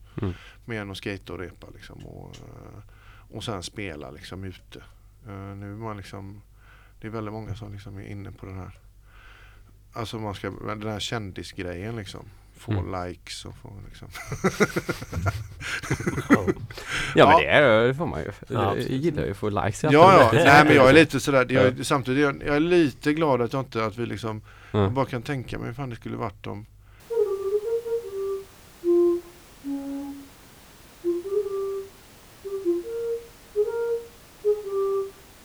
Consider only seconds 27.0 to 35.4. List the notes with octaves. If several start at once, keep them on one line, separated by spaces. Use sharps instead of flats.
A#4
G#4
G4
G4
G#4
A#4
A#4
G4
F4
C#4
F4
G4
G#4
G4
G4
F4
A#4
G#4
A#4
G#4
G4